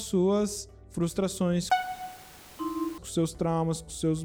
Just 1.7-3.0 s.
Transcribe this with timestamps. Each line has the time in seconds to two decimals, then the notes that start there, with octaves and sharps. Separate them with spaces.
1.71 F#5
2.59 D#4 E4 C6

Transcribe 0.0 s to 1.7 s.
suas frustrações,